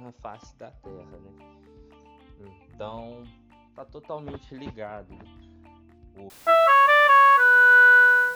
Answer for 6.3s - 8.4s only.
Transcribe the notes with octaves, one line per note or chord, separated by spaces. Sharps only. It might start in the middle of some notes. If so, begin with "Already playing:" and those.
E5
C#5
D5
C#5
B4